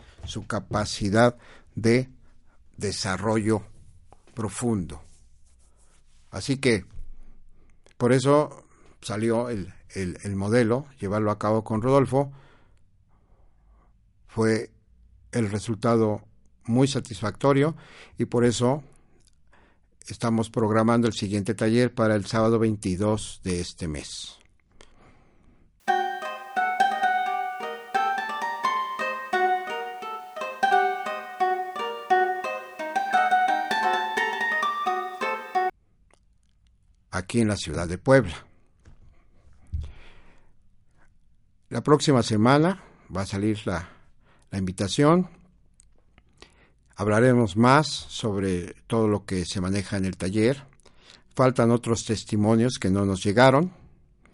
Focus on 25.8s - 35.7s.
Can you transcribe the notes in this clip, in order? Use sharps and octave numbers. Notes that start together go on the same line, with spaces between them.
F#4 G5
C5 D#5
A4 F#5
G5
D#5
F#5
G4
A#4 D#5
A4 G5
A5
D5
A#5
A4 C6
C5 D#5
F#4 F#5
A#4 D#5
A4
C5 D#5
G5
G4 F#5
C5 D#5
F#4
A#4 D5
F#4
C5 D#5
D#4
G5
A4 D#5 F#5
F#5
D#4 G5
A5
F#4 A4 C5
A5
A4 A#5
A5
A#5
D#5
D6
F#4 D#6
A4 C5 D#5
F#4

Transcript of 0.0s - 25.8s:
su capacidad de desarrollo profundo. Así que, por eso salió el, el, modelo, llevarlo a cabo con Rodolfo, fue el resultado muy satisfactorio y por eso estamos programando el siguiente taller para el sábado 22 de este mes